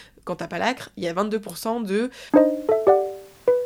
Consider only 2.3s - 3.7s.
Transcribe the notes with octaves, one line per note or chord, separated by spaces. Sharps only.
D4 D#4 C5 D#5
A4 E5
G4 D5 F#5
B4